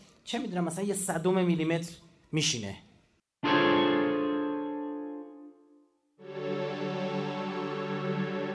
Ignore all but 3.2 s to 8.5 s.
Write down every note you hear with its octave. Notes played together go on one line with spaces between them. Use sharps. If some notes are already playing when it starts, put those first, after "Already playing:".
D4 F4 G#4 A4 C5 C#5
D3 F#3 G3 A4 C#5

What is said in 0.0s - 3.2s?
چه می‌دونم مثلا یه صدم میلیمتر میشینه.